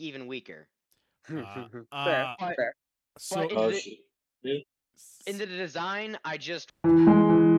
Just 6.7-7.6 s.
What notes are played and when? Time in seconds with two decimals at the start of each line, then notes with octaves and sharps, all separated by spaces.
6.84 E3
7.07 G#3
7.29 E3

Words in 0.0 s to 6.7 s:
even weaker. Uh, fair, uh, fair. So But Oh the- In the design, I just